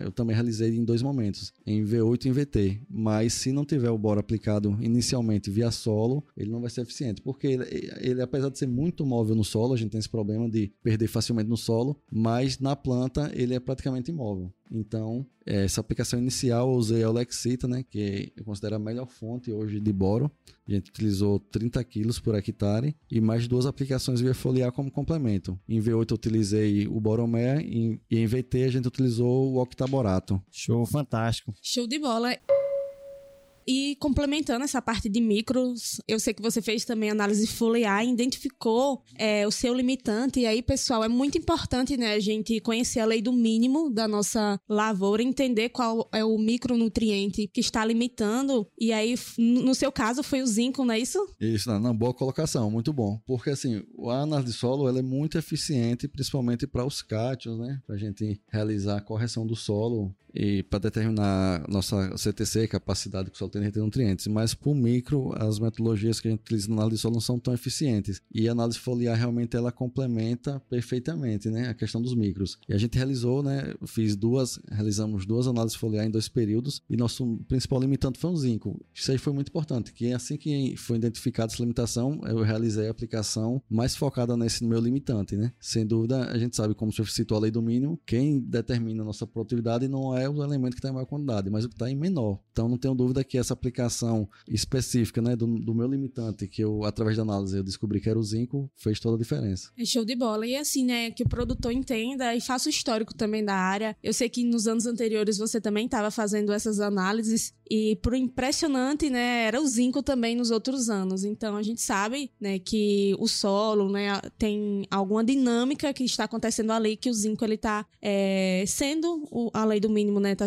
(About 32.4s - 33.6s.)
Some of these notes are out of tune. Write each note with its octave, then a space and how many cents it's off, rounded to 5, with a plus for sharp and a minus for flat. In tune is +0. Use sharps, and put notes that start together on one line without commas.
C#5 +5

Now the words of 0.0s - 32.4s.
Eu também realizei em dois momentos, em V8 e em VT. Mas se não tiver o boro aplicado inicialmente via solo, ele não vai ser eficiente. Porque ele, ele, apesar de ser muito móvel no solo, a gente tem esse problema de perder facilmente no solo, mas na planta ele é praticamente imóvel. Então, essa aplicação inicial eu usei a Olexita, né, que eu considero a melhor fonte hoje de boro. A gente utilizou 30 quilos por hectare e mais duas aplicações via foliar como complemento. Em V8 eu utilizei o Boromé e em VT a gente utilizou o Octaborato. Show, fantástico. Show de bola.